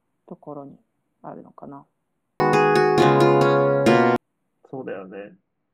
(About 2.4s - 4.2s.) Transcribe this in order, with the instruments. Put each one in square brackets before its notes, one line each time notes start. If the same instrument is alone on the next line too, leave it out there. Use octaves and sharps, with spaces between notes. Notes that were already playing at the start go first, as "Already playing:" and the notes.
Already playing: [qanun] D#3 G#3 B3 F#4
G#4
F#4
C#3 G#3 B3 F4
F4
C#4
B2 A#3 F4